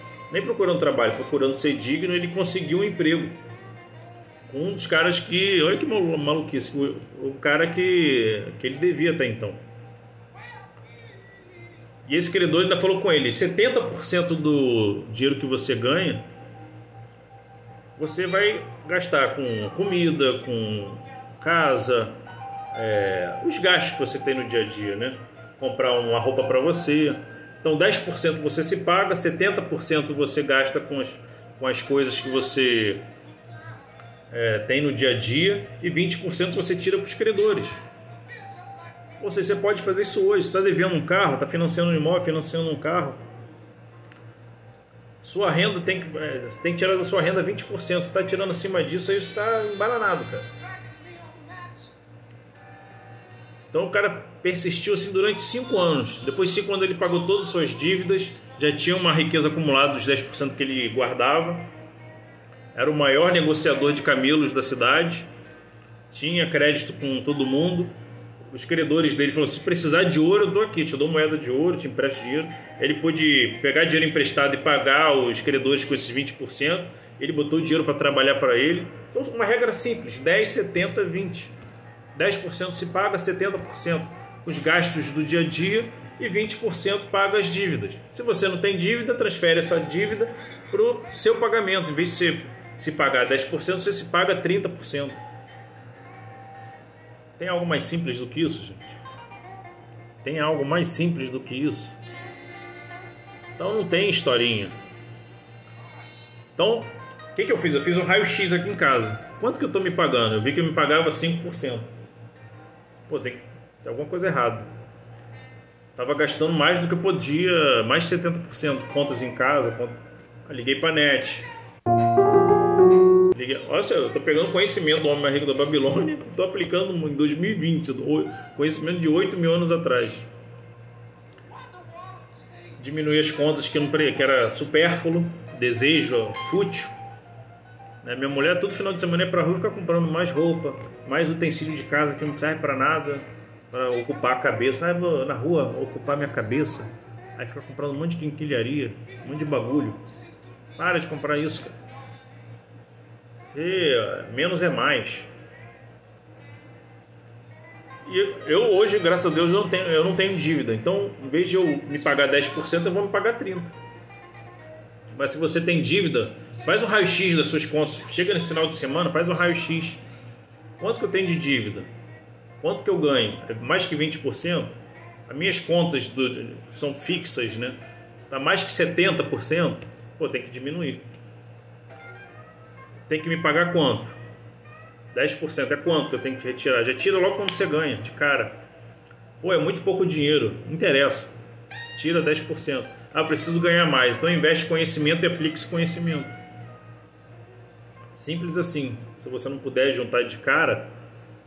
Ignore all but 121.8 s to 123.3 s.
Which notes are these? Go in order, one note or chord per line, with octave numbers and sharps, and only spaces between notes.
A#2 F4
G4
G#4
F3 G4
G#4
F#3 F#4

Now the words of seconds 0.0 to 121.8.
nem procurando trabalho, procurando ser digno, ele conseguiu um emprego um dos caras que, olha que maluquice, o, o cara que, que ele devia até então. E esse credor ainda falou com ele: 70% do dinheiro que você ganha, você vai gastar com comida, com casa, é, os gastos que você tem no dia a dia, né? Comprar uma roupa para você. Então 10% você se paga, 70% você gasta com as, com as coisas que você é, tem no dia a dia e 20% você tira para os credores. Ou seja, você pode fazer isso hoje. está devendo um carro, está financiando um imóvel, financiando um carro. Sua renda tem que, é, tem que tirar da sua renda 20%. Você está tirando acima disso, aí você está embananado, cara. Então o cara persistiu assim durante 5 anos. Depois de 5 anos ele pagou todas as suas dívidas, já tinha uma riqueza acumulada dos 10% que ele guardava. Era o maior negociador de camelos da cidade. Tinha crédito com todo mundo os credores dele falaram: se precisar de ouro, eu dou aqui, te dou moeda de ouro, te empresto dinheiro. Ele pôde pegar dinheiro emprestado e pagar os credores com esses 20%. Ele botou o dinheiro para trabalhar para ele. Então, uma regra simples: 10, 70, 20. 10% se paga, 70% os gastos do dia a dia e 20% paga as dívidas. Se você não tem dívida, transfere essa dívida para o seu pagamento. Em vez de você se pagar 10%, você se paga 30%. Tem algo mais simples do que isso, gente? Tem algo mais simples do que isso? Então não tem historinha. Então, o que, que eu fiz? Eu fiz um raio-x aqui em casa. Quanto que eu estou me pagando? Eu vi que eu me pagava 5%. Pô, tem, tem alguma coisa errada. Tava gastando mais do que eu podia, mais de 70%. Contas em casa, cont... liguei para net